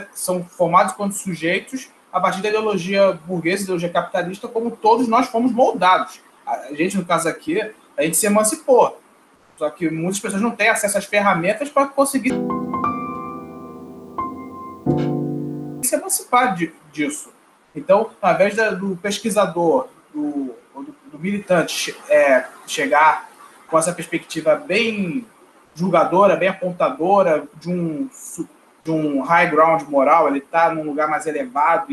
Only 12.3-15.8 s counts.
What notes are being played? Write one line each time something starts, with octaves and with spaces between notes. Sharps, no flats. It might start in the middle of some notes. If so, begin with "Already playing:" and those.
Already playing: E3 G3 B3
C6
C6
D6
C6
D3 F3 B3